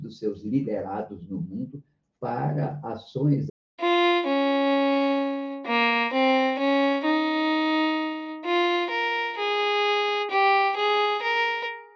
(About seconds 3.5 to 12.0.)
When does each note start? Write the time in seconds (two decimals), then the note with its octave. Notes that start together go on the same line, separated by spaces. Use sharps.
3.80 F4
4.27 C#4
5.66 A#3
6.13 C4
6.59 C#4
7.05 D#4
8.45 F4
8.91 A#4
9.38 G#4
10.31 G4
10.77 G#4
11.22 A#4